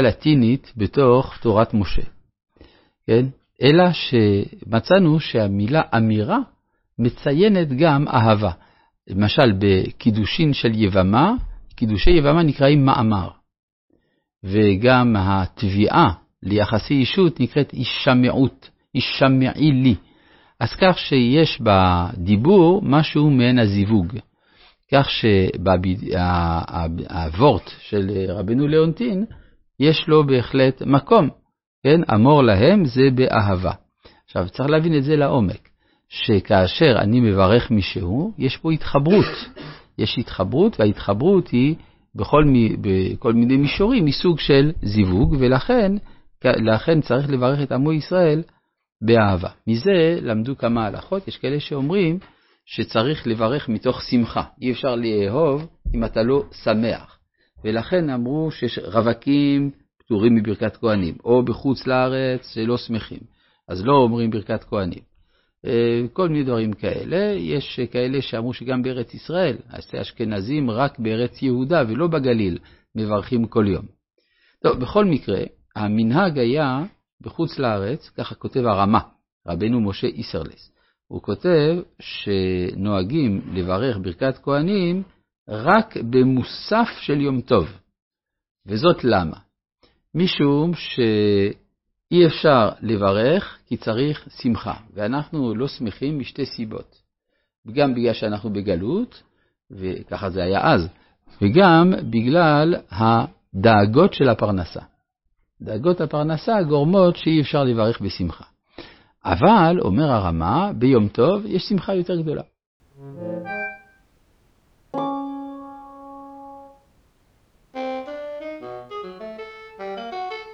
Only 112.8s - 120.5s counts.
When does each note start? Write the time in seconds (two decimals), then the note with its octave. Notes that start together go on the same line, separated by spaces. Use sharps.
112.92 C#3
113.13 A2 F3
113.46 G#3 G5
114.94 C#4 D6
117.75 C4
118.07 D4
118.41 D#4
118.61 B2
118.91 G#4
119.03 F#3
119.20 A3
119.38 A4
119.79 G3
119.97 A#3
120.12 F#4
120.31 A4